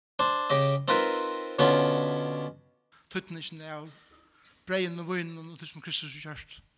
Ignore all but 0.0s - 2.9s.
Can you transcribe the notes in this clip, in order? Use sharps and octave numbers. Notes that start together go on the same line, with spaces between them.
D4 C5
C#3 G4 D#5
C4 D#4 F4 A#4 B4 E5
B2 D3 B3 C#4 F4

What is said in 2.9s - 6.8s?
tøtningen av breien og vinen og det som Kristus har kjørst